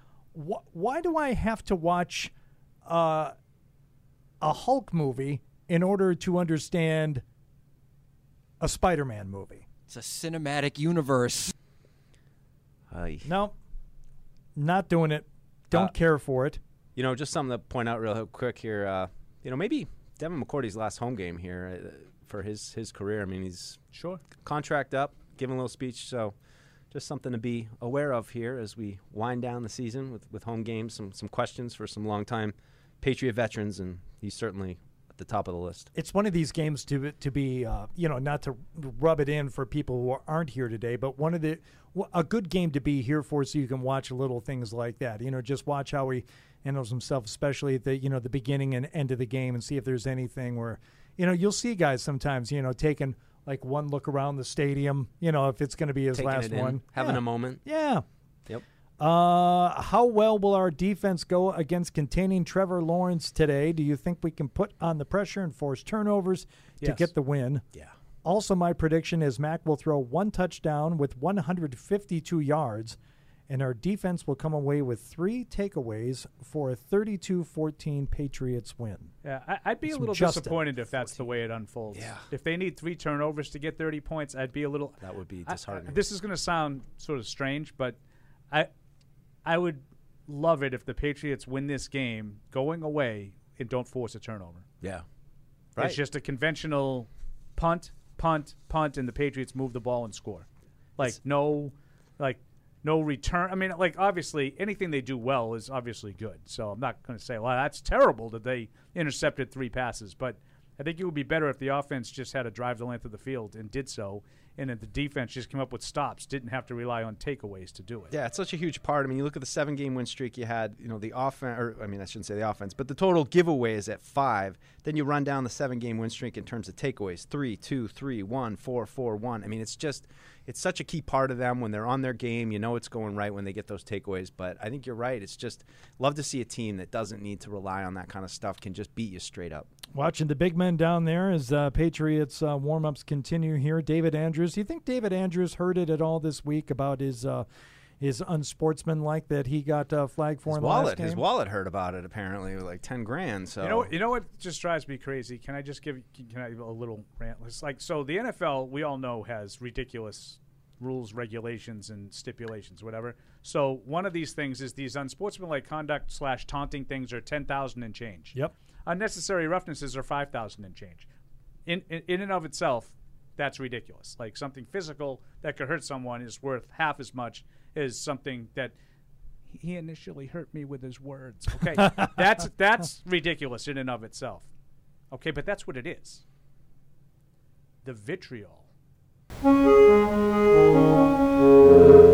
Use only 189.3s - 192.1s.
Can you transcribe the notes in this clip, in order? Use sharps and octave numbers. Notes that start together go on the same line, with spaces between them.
C#4
G#4
G#3
G#3
G#4
D#3
C#4
C#4
C#4
C#3
F2
C#3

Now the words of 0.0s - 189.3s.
Wh- why do I have to watch uh, a Hulk movie in order to understand a Spider Man movie? It's a cinematic universe. No, not doing it. Don't Uh, care for it. You know, just something to point out real quick here. Uh, you know, maybe Devin McCourty's last home game here uh, for his his career. I mean, he's sure contract up, giving a little speech. So, just something to be aware of here as we wind down the season with, with home games. Some some questions for some longtime Patriot veterans, and he's certainly at the top of the list. It's one of these games to to be, uh, you know, not to rub it in for people who aren't here today, but one of the a good game to be here for, so you can watch little things like that. You know, just watch how he handles himself, especially at the you know the beginning and end of the game, and see if there's anything where, you know, you'll see guys sometimes, you know, taking like one look around the stadium, you know, if it's going to be his Taking last in, one, having Yeah. a moment. Yeah. Yep. Uh, how well will our defense go against containing Trevor Lawrence today? Do you think we can put on the pressure and force turnovers to get the win? Yeah. Also, my prediction is Mac will throw one touchdown with 152 yards, and our defense will come away with three takeaways for a 32 14 Patriots win. Yeah, I, I'd be a little disappointed if that's the way it unfolds. Yeah. If they need three turnovers to get 30 points, I'd be a little. That would be I- disheartening. this is going to sound sort of strange, but I, I would love it if the Patriots win this game going away and don't force a turnover. Yeah. Right. It's just a conventional punt, punt, punt, and the Patriots move the ball and score. Like no, like no return. I mean, like obviously anything they do well is obviously good. So I'm not going to say, well, that's terrible that they intercepted three passes, but I think it would be better if the offense just had to drive the length of the field and did so, and that the defense just came up with stops, didn't have to rely on takeaways to do it. Yeah, it's such a huge part. I mean, you look at the seven game win streak you had, you know, the offense, or I mean, I shouldn't say the offense, but the total giveaways at five. Then you run down the seven game win streak in terms of takeaways three, two, three, one, four, four, one. I mean, it's just, it's such a key part of them when they're on their game. You know, it's going right when they get those takeaways. But I think you're right. It's just, love to see a team that doesn't need to rely on that kind of stuff, can just beat you straight up. Watching the big men down there as uh, Patriots uh, warm ups continue here. David Andrews. Do you think David Andrews heard it at all this week about his uh, his unsportsmanlike that he got uh, flagged for His in the last wallet, his wallet heard about it apparently, like 10 grand. So, You know, what- you know what just drives me crazy. Can I just give can I give a little rant? It's like so the NFL we all know has ridiculous rules, regulations, and stipulations, whatever. So one of these things is these unsportsmanlike conduct slash taunting things are ten thousand and change. Yep. Unnecessary roughnesses are five thousand and change. In, in in and of itself, that's ridiculous. Like something physical that could hurt someone is worth half as much as something that he initially hurt me with his words. Okay, that's that's ridiculous in and of itself. Okay, but that's what it is. The vitriol